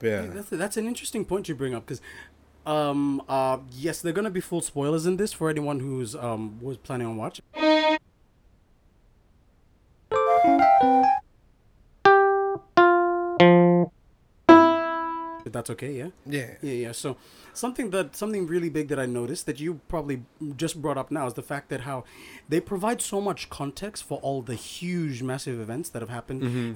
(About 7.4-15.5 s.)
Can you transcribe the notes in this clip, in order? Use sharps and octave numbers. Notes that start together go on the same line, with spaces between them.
D#4
A4 C5 D6
F5
C#4 E4
E5 F5 G5
C4 B4
G#5
G4
F4
F3
E4